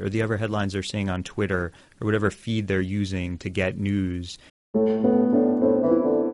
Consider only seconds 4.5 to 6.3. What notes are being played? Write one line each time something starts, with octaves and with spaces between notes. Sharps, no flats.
A2 A3
A2 B3
A2 D4
A2 C4
E3
E4
D3